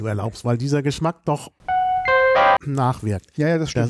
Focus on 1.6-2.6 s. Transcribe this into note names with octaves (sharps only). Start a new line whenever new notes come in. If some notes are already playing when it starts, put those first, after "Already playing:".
F#5
C5 C7
C#5 D#5 F5 G5 B5 D6